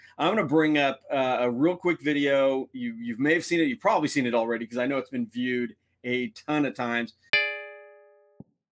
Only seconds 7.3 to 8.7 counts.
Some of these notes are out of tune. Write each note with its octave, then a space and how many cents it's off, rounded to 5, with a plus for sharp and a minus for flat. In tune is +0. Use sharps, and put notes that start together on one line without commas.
G#4 +0 D5 +0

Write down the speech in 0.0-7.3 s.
I'm going to bring up uh, a real quick video. You you may have seen it. You've probably seen it already because I know it's been viewed a ton of times.